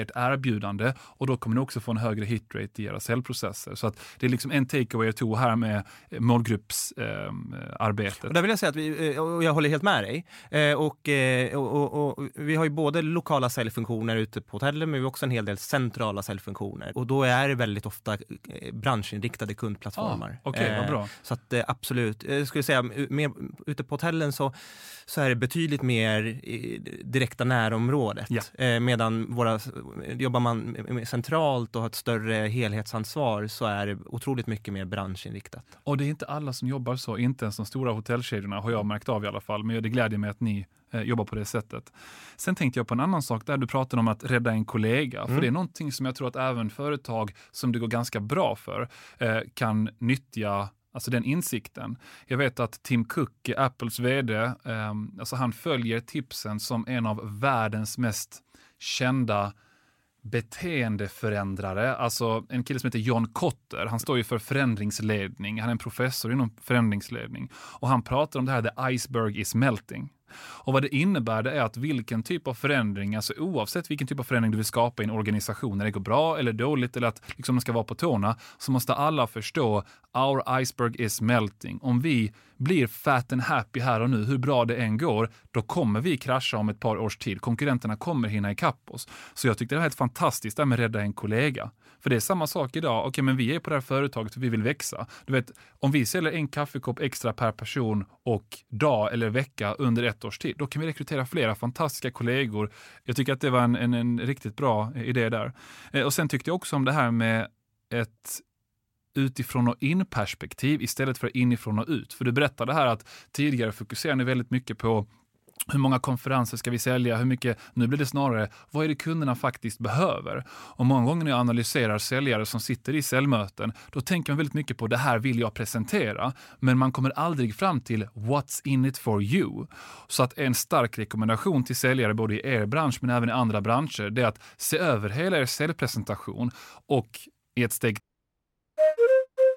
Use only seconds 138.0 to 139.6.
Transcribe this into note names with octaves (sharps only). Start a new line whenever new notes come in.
D#5
A#4
C5
C5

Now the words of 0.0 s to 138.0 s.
ert erbjudande och då kommer ni också få en högre hitrate i era säljprocesser. Så att det är liksom en takeaway jag tog här med målgruppsarbetet. Eh, eh, eh och där vill jag säga att vi, och jag håller helt med dig. Eh, och, och, och, och, vi har ju både både lokala säljfunktioner ute på hotellen, men vi har också en hel del centrala säljfunktioner. Och då är det väldigt ofta eh, branschinriktade kundplattformar. Ah, okay, vad bra. Eh, så att eh, absolut, jag skulle säga mer, ute på hotellen så, så är det betydligt mer i direkta närområdet. Ja. Medan våra, jobbar man centralt och har ett större helhetsansvar så är det otroligt mycket mer branschinriktat. Och det är inte alla som jobbar så, inte ens de stora hotellkedjorna har jag märkt av i alla fall. Men det glädjer mig att ni eh, jobbar på det sättet. Sen tänkte jag på en annan sak där du pratade om att rädda en kollega. Mm. För det är någonting som jag tror att även företag som det går ganska bra för eh, kan nyttja Alltså den insikten. Jag vet att Tim Cook, Apples vd, eh, alltså han följer tipsen som en av världens mest kända beteendeförändrare, alltså en kille som heter John Kotter. Han står ju för förändringsledning. Han är en professor inom förändringsledning och han pratar om det här the iceberg is melting. Och vad det innebär det är att vilken typ av förändring, alltså oavsett vilken typ av förändring du vill skapa i en organisation, när det går bra eller dåligt eller att liksom de ska vara på tårna, så måste alla förstå our iceberg is melting. Om vi blir fat and happy här och nu, hur bra det än går, då kommer vi krascha om ett par års tid. Konkurrenterna kommer hinna ikapp oss. Så jag tyckte det var helt fantastiskt det här med rädda en kollega. För det är samma sak idag. Okej, men vi är på det här företaget och vi vill växa. Du vet, om vi säljer en kaffekopp extra per person och dag eller vecka under ett års tid, då kan vi rekrytera flera fantastiska kollegor. Jag tycker att det var en, en, en riktigt bra idé där. Eh, och sen tyckte jag också om det här med ett utifrån och in perspektiv istället för inifrån och ut. För du berättade här att tidigare fokuserade ni väldigt mycket på hur många konferenser ska vi sälja? Hur mycket? Nu blir det snarare, vad är det kunderna faktiskt behöver? Och många gånger när jag analyserar säljare som sitter i säljmöten, då tänker man väldigt mycket på det här vill jag presentera, men man kommer aldrig fram till what's in it for you. Så att en stark rekommendation till säljare, både i er bransch men även i andra branscher, det är att se över hela er säljpresentation och i ett steg